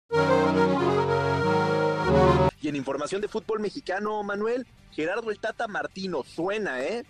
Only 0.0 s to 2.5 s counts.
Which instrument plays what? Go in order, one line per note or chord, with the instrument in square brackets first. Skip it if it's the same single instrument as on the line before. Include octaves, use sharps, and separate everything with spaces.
[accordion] F#2 D#3 F#3 A#4
C5
A#4
A#4
C#4
F#2 C#3 F#3 F4
G#4
A#4
A#4
G#2 D#3 F#3
D#2 C#3 F#3 F#4
F#4
F4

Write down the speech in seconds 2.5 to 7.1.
Y en información de fútbol mexicano, Manuel, Gerardo el Tata Martino suena, ¿eh?